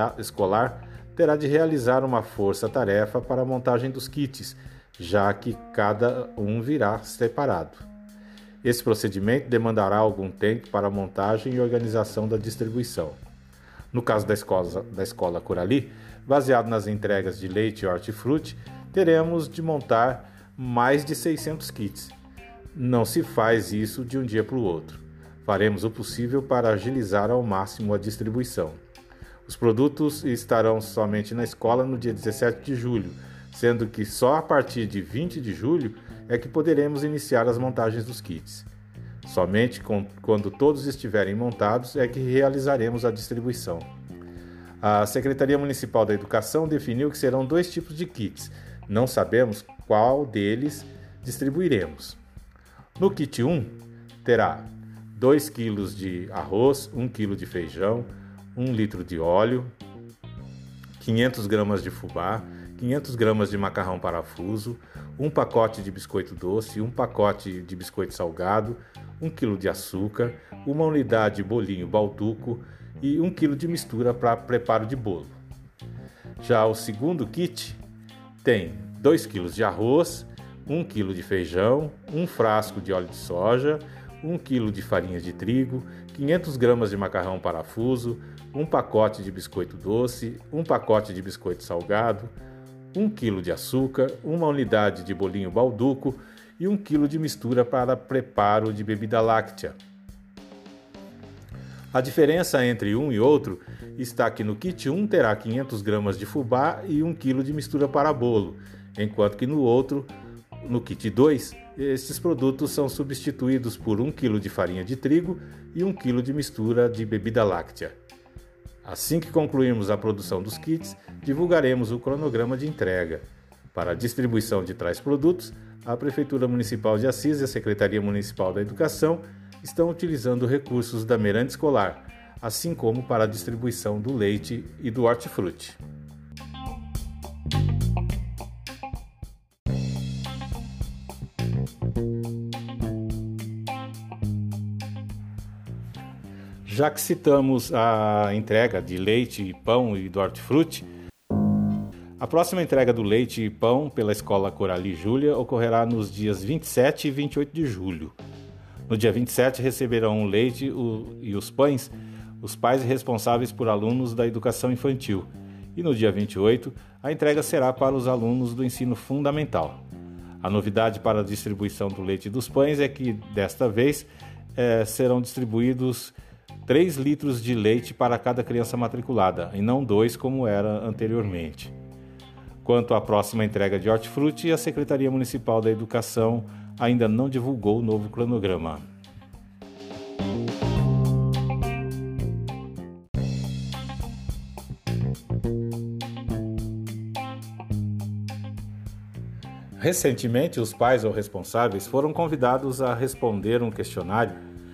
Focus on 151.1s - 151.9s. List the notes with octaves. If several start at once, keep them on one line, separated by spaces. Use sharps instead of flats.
G#1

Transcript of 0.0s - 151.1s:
escolar terá de realizar uma força-tarefa para a montagem dos kits já que cada um virá separado. Esse procedimento demandará algum tempo para a montagem e organização da distribuição. No caso da escola, da escola Corali, baseado nas entregas de leite e hortifruti, teremos de montar mais de 600 kits. Não se faz isso de um dia para o outro. Faremos o possível para agilizar ao máximo a distribuição. Os produtos estarão somente na escola no dia 17 de julho, sendo que só a partir de 20 de julho é que poderemos iniciar as montagens dos kits. Somente com, quando todos estiverem montados é que realizaremos a distribuição. A Secretaria Municipal da Educação definiu que serão dois tipos de kits. Não sabemos qual deles distribuiremos. No kit 1, terá 2 kg de arroz, 1 kg de feijão, 1 litro de óleo, 500 gramas de fubá, 500 gramas de macarrão parafuso, um pacote de biscoito doce, um pacote de biscoito salgado, um quilo de açúcar, uma unidade de bolinho balduco e um quilo de mistura para preparo de bolo. Já o segundo kit tem 2 kg de arroz, 1 kg de feijão, um frasco de óleo de soja, 1 kg de farinha de trigo, 500 gramas de macarrão parafuso, um pacote de biscoito doce, um pacote de biscoito salgado, 1 kg de açúcar, uma unidade de bolinho balduco e 1 kg de mistura para preparo de bebida láctea. A diferença entre um e outro está que no kit 1 terá 500 gramas de fubá e 1 kg de mistura para bolo, enquanto que no outro, no kit 2, estes produtos são substituídos por 1 kg de farinha de trigo e 1 kg de mistura de bebida láctea. Assim que concluirmos a produção dos kits, divulgaremos o cronograma de entrega. Para a distribuição de tais produtos, a Prefeitura Municipal de Assis e a Secretaria Municipal da Educação estão utilizando recursos da merenda escolar, assim como para a distribuição do leite e do hortifruti. Já que citamos a entrega de leite e pão e do hortifruti,